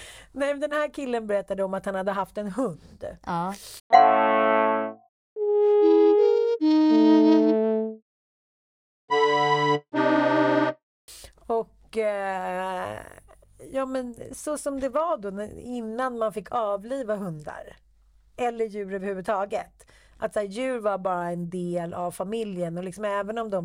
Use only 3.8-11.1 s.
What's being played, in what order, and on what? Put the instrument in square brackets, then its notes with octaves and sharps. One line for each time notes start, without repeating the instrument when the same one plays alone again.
[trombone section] A2 A3 C#4 [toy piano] F5 F#5 C6
[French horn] G#4
[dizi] E4
A#4
D#4
[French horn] A3
[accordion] D3 B5
C3 D4 D#4